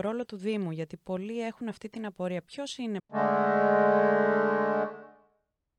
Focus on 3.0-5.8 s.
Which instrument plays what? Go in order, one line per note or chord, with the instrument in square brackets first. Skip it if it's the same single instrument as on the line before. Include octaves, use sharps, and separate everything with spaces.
[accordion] D3 G#3 A3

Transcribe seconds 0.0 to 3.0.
ρόλο του Δήμου, γιατί πολλοί έχουν αυτή την απορία. Ποιος είναι